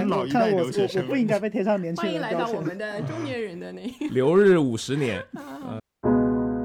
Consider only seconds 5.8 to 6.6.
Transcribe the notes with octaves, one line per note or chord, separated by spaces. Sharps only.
C#2 B2 G#3 B3